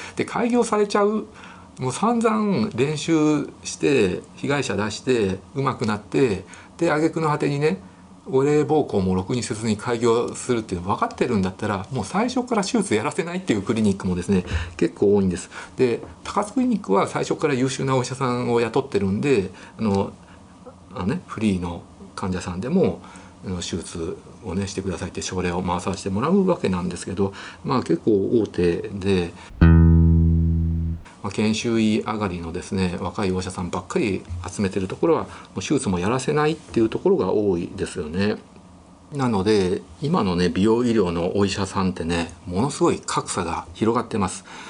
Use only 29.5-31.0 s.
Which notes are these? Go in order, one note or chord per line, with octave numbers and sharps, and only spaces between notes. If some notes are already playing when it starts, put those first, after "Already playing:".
E2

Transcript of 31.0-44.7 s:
まあ、研修医上がりのですね若いお医者さんばっかり集めてるところはもう手術もやらせないっていうところが多いですよね。なので今のね美容医療のお医者さんってねものすごい格差が広がってます。